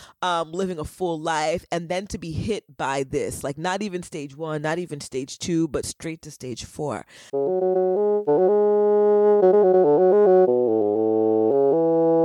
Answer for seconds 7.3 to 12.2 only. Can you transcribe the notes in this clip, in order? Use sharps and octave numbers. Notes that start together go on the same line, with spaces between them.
C#3
F#3
F#3
F#3
G#3
D3
F#3
G#3
F#3
G#3
F#3
F#3
D3
F#3
G#3
F#3
B2
A2
G#2
A2
C#3
E3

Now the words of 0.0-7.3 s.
Um, living a full life, and then to be hit by this, like not even stage one, not even stage two, but straight to stage four.